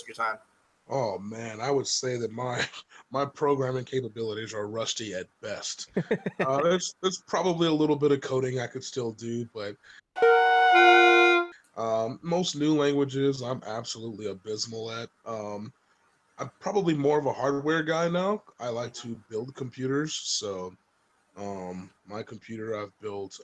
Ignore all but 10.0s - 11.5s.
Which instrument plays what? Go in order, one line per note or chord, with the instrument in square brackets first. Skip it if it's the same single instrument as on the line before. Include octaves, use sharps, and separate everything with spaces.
[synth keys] A#4 [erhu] F#5
[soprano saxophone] F4